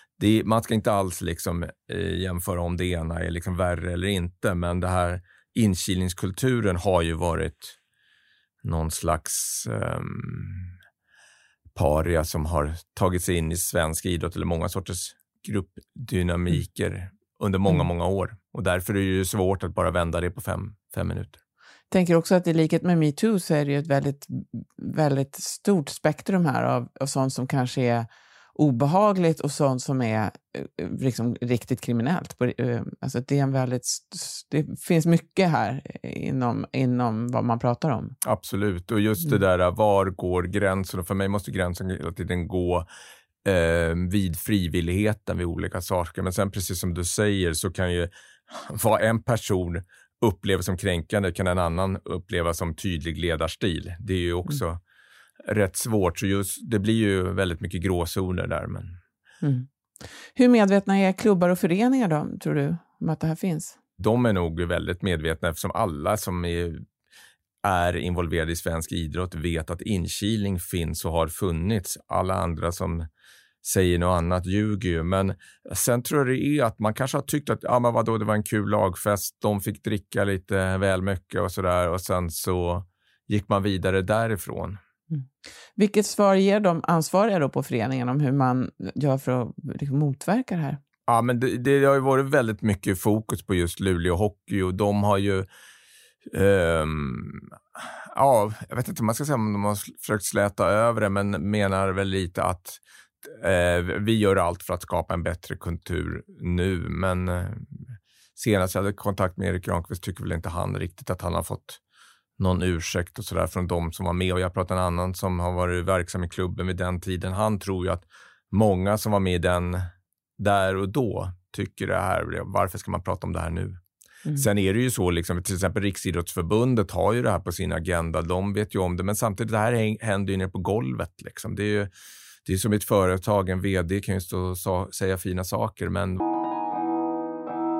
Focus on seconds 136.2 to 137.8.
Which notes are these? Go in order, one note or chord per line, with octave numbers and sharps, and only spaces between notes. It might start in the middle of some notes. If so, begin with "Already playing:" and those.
Already playing: E3 B3 D#4 G#5
B5
A#5
G#5
E3 B3 D#4
E3 B3 D#4 E5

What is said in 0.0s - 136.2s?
Det, man ska inte alls liksom, eh, jämföra om det ena är liksom värre eller inte, men det här inkilningskulturen har ju varit någon slags um, paria som har tagit sig in i svensk idrott eller många sorters gruppdynamiker mm. Under många, mm. många år. Och därför är det ju svårt att bara vända det på fem, fem minuter. Jag tänker också att i likhet med metoo så är det ju ett väldigt, väldigt stort spektrum här av, av sånt som kanske är obehagligt och sånt som är eh, liksom riktigt kriminellt. Eh, alltså det, är en väldigt, det finns mycket här inom, inom vad man pratar om. Absolut, och just det mm. där var går gränsen? Och för mig måste gränsen hela tiden gå eh, vid frivilligheten vid olika saker. Men sen precis som du säger så kan ju vad en person upplever som kränkande kan en annan uppleva som tydlig ledarstil. Det är ju också mm rätt svårt. Så just, det blir ju väldigt mycket gråzoner där. Men... Mm. Hur medvetna är klubbar och föreningar då, tror du, om att det här finns? De är nog väldigt medvetna eftersom alla som är, är involverade i svensk idrott vet att inkilning finns och har funnits. Alla andra som säger något annat ljuger ju. Men sen tror jag det är att man kanske har tyckt att ja, men vadå, det var en kul lagfest, de fick dricka lite väl mycket och sådär och sen så gick man vidare därifrån. Mm. Vilket svar ger de ansvariga då på föreningen om hur man gör för att liksom motverka det här? Ja, men det, det har ju varit väldigt mycket fokus på just Luleå Hockey och de har ju Um, ja, jag vet inte om man ska säga om de har försökt släta över det, men menar väl lite att uh, vi gör allt för att skapa en bättre kultur nu. Men uh, senast jag hade kontakt med Erik Granqvist tycker väl inte han riktigt att han har fått någon ursäkt och sådär från de som var med. Och jag pratade med en annan som har varit verksam i klubben vid den tiden. Han tror ju att många som var med i den där och då tycker det här, varför ska man prata om det här nu? Mm. Sen är det ju så, liksom, till exempel Riksidrottsförbundet har ju det här på sin agenda. De vet ju om det, men samtidigt, det här händer ju nere på golvet. Liksom. Det är ju det är som ett företag, en vd kan ju stå och säga fina saker, men